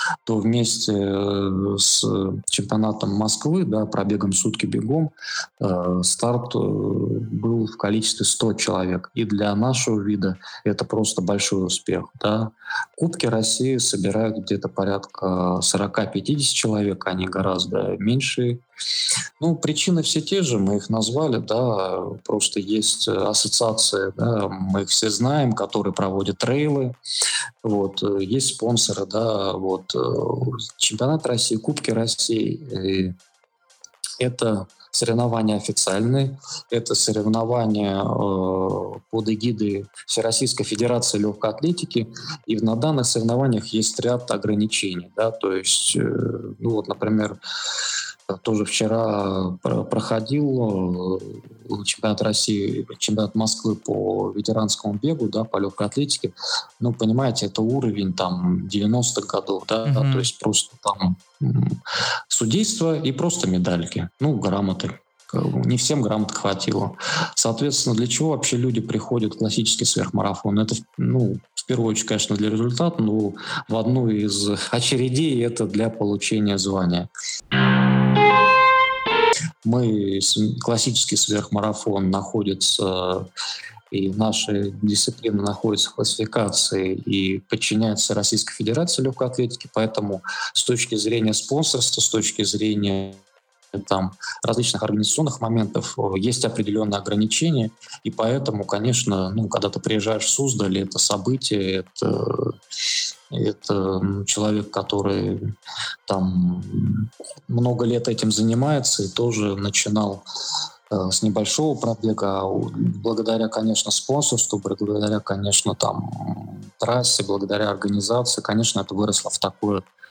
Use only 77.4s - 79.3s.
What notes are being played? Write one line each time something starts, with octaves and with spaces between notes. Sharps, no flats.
C2
G#4
C5
A4 A#4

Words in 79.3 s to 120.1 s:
Мы, классический сверхмарафон находится и наши дисциплины находятся в классификации и подчиняются Российской Федерации легкой атлетики, поэтому с точки зрения спонсорства, с точки зрения там различных организационных моментов э, есть определенные ограничения, и поэтому, конечно, ну, когда ты приезжаешь в Суздаль, это событие, это, это человек, который там много лет этим занимается и тоже начинал э, с небольшого пробега, а благодаря, конечно, спонсорству, благодаря, конечно, там трассе, благодаря организации, конечно, это выросло в такое